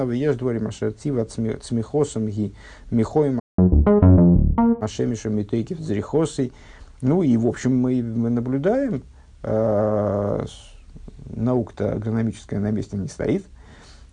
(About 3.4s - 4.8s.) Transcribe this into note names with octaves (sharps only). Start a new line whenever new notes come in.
F#2
D1
G#3
F#2
F2
D1
A#3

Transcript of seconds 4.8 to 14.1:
ашемишем митейки взрихосой. Ну и, в общем, мы, мы наблюдаем, э, наука-то агрономическая на месте не стоит,